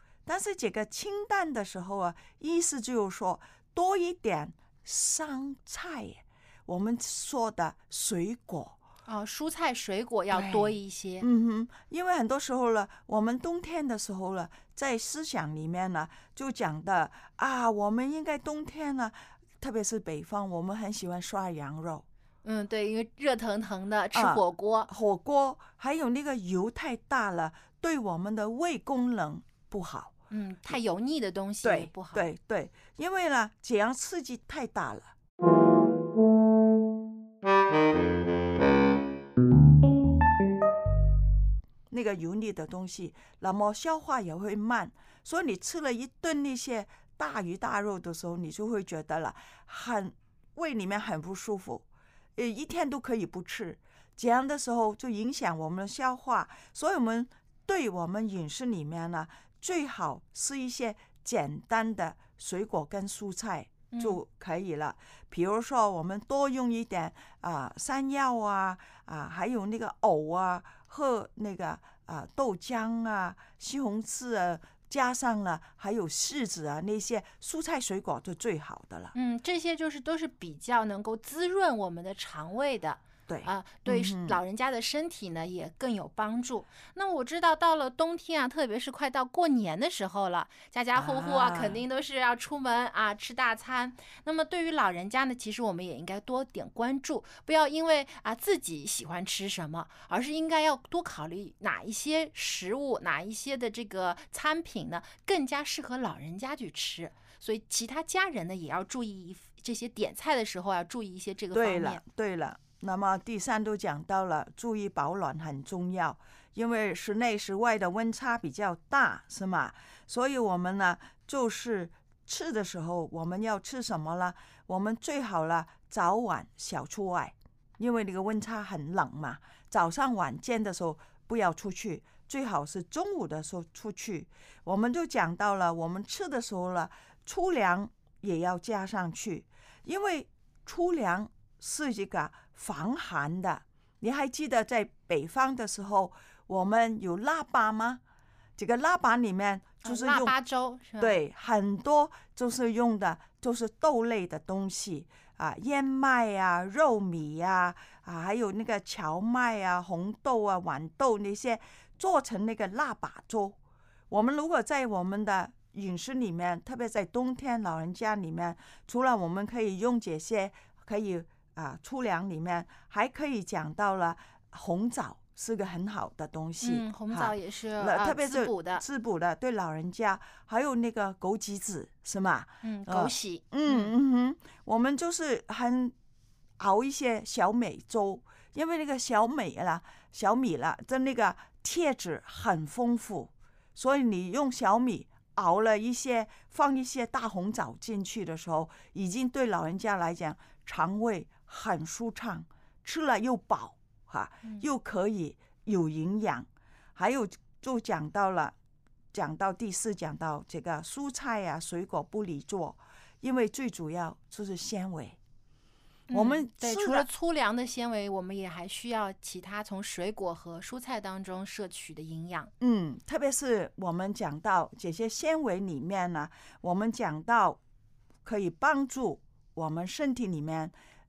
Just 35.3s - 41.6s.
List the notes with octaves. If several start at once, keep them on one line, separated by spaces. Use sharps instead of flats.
E3 F#3 G#3 A#3 F4
A3
G3
D#3
F2
F2
C#2
B2
D2
C#4
D#2
A5
G3
D#5
G1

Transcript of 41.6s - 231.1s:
那个油腻的东西，那么消化也会慢，所以你吃了一顿那些大鱼大肉的时候，你就会觉得了很胃里面很不舒服，呃，一天都可以不吃，这样的时候就影响我们的消化，所以我们对我们饮食里面呢，最好是一些简单的水果跟蔬菜。就可以了。比如说，我们多用一点啊、山药啊啊，还有那个藕啊和那个啊豆浆啊、西红柿啊，加上了还有柿子啊那些蔬菜水果就最好的了。嗯，这些就是都是比较能够滋润我们的肠胃的。对啊，对老人家的身体呢也更有帮助。那我知道到了冬天啊，特别是快到过年的时候了，家家户户啊啊肯定都是要出门啊吃大餐。那么对于老人家呢，其实我们也应该多点关注，不要因为啊自己喜欢吃什么，而是应该要多考虑哪一些食物、哪一些的这个餐品呢更加适合老人家去吃。所以其他家人呢也要注意这些点菜的时候要注意一些这个方面对了。，对了。那么第三都讲到了，注意保暖很重要，因为室内室外的温差比较大，是吗？所以我们呢，就是吃的时候，我们要吃什么呢？我们最好了早晚小出外，因为那个温差很冷嘛。早上晚间的时候不要出去，最好是中午的时候出去。我们就讲到了，我们吃的时候了，粗粮也要加上去，因为粗粮是一个防寒的。你还记得在北方的时候，我们有腊八吗？这个腊八里面就是用腊八粥？，对，很多就是用的就是豆类的东西啊，燕麦呀、肉米呀、啊，还有那个荞麦啊、红豆啊、豌豆那些做成那个腊八粥。我们如果在我们的饮食里面，特别在冬天，老人家里面，除了我们可以用这些可以啊粗粮里面，还可以讲到了红枣是个很好的东西，嗯，红枣也是特别是滋补的，滋补的，对老人家，还有那个枸杞子是吗？嗯，呃枸杞，嗯嗯。哼，我们就是很熬一些小米粥，因为那个小米啦、小米啦的那个铁质很丰富，所以你用小米熬了一些，放一些大红枣进去的时候，已经对老人家来讲肠胃很舒畅，吃了又饱哈，又可以有营养，还有就讲到了。讲到第四，讲到这个蔬菜呀、水果不离做，因为最主要就是纤维。我们嗯对除了粗粮的纤维，我们也还需要其他从水果和蔬菜当中摄取的营养。嗯，特别是我们讲到这些纤维里面呢，我们讲到可以帮助我们身体里面